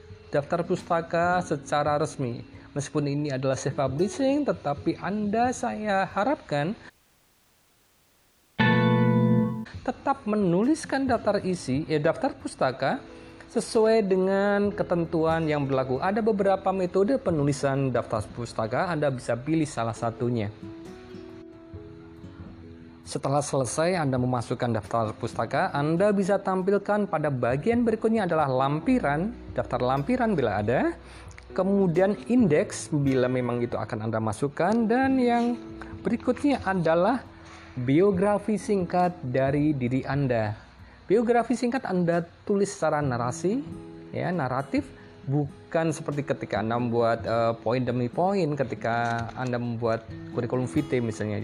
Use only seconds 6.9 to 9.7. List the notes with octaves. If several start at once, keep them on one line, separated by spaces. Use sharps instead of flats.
B2 F3 A3 A#3 B4 A5